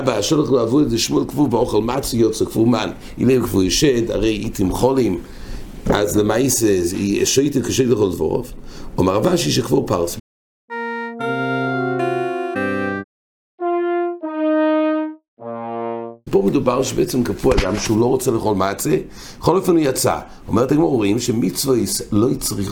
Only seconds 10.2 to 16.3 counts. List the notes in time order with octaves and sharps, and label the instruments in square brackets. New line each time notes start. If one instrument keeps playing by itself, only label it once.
[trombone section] A#3 [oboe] A#4
[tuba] C3 [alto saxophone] A#4 [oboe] F5
[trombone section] C4 F#4
[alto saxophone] F4
[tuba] G2 [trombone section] B2 [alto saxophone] C4 [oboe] G4
[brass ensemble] F4
D#4
A#2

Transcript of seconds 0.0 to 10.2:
הבאה, שולח לו עבור את זה שמואל כבוב באוכל מצי יוצא כבוב מן, אילם כבוב ישד, הרי איתם חולים, אז למעיס שויטת כשד לכל דבורוב. אומר רבשי שכבור פרס.